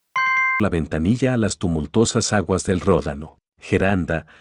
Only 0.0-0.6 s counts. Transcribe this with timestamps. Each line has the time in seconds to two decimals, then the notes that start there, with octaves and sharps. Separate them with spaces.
0.16 C6 G6 C7
0.26 C7
0.37 C7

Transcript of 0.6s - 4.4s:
la ventanilla a las tumultuosas aguas del Ródano. Geranda,